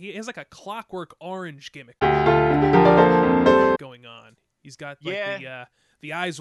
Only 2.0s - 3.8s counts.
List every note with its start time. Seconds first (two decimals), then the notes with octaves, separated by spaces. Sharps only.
2.01 D2 G4
2.26 D2 F4 A4
2.50 D3
2.62 G4
2.73 F3 G4 A#4
2.85 A#4 D5
2.97 A#3 A4 C5
3.22 F2
3.46 G3 A4 C5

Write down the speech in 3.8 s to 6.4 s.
going on. He's got like Yeah. the uh, the eyes